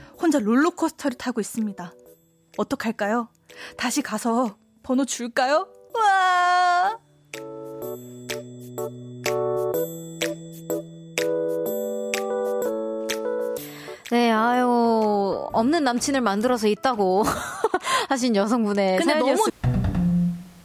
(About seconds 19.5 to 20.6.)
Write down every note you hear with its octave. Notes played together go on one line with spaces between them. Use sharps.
B2
G3
G2
F3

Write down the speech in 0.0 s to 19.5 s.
혼자 롤러코스터를 타고 있습니다. 어떡할까요? 다시 가서 번호 줄까요? 와! 네, 아유, 없는 남친을 만들어서 있다고 하신 여성분의 근데 사연이었습니다.